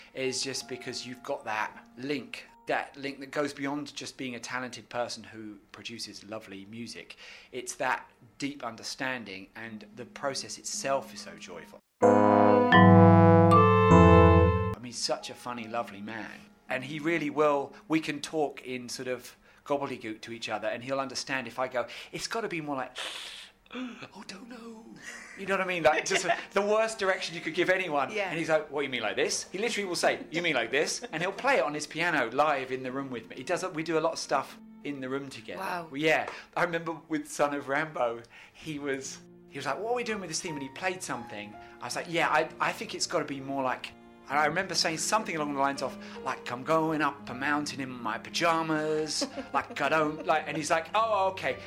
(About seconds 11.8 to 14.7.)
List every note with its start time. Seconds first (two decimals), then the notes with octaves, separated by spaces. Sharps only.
12.03 G#2 B3 B4 F5
12.72 G#2 E3 F#3
13.51 A4 C5 D6
13.91 F2 E3 B4